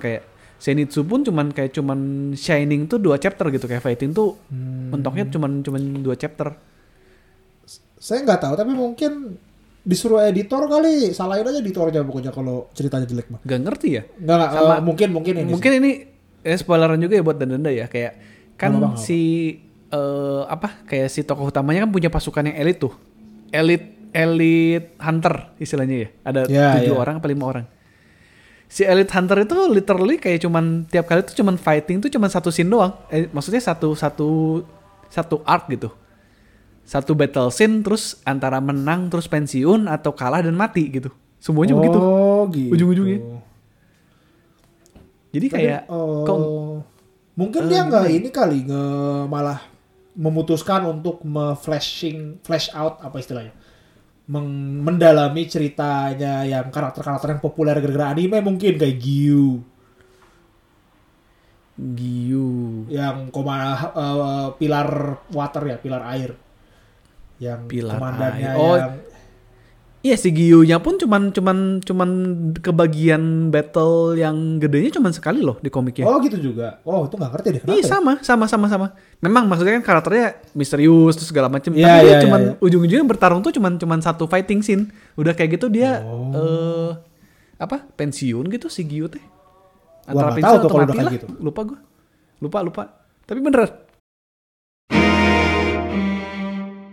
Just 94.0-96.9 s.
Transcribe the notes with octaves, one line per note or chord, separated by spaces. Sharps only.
E2 G#3 D#4 F4 A#4
G3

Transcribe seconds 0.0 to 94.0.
kayak Zenitsu pun cuman kayak cuman Shining tuh dua chapter gitu kayak fighting tuh Hmm. mentoknya cuman cuman dua chapter. Saya nggak tahu, tapi mungkin disuruh editor kali, salahin aja editornya pokoknya kalau ceritanya jelek mah. Gak ngerti ya? Nggak, nggak, Sama- eh, mungkin, mungkin ini mungkin ini eh, spoileran juga ya buat denda ya kayak kan si eh, apa kayak si tokoh utamanya kan punya pasukan yang elit tuh. Elit elit hunter istilahnya ya. Ada Ya, tujuh ya. orang apa lima orang. Si elite hunter itu literally kayak cuman tiap kali tuh cuman fighting tuh cuman satu scene doang. Eh, maksudnya satu satu satu arc gitu. Satu battle scene terus antara menang terus pensiun atau kalah dan mati gitu. Semuanya begitu. Oh, gitu. Ujung-ujungnya. jadi Tapi, kayak oh, kok mungkin eh, dia nggak gimana? ini kali nge malah memutuskan untuk me-flashing flash out apa istilahnya? Meng- mendalami ceritanya yang karakter-karakter yang populer gara-gara anime mungkin kayak Gyu. Giu yang koma eh, pilar water ya pilar air. Yang Pilar komandannya air. Oh, yang Iya si Giyu-nya pun cuman cuman cuman kebagian battle yang gedenya cuman sekali loh di komiknya. oh gitu juga oh itu nggak ngerti deh kenapa Iya ya? sama sama sama sama. Memang maksudnya kan karakternya misterius terus segala macam. Iya, Tapi dia iya, cuman iya, iya. ujung-ujungnya bertarung tuh cuman cuman satu fighting scene. Udah kayak gitu dia Oh. eh apa pensiun gitu si Giyu teh. Wah, tuh kalau udah kayak lah. gitu. Lupa gua. Lupa lupa. Tapi beneran.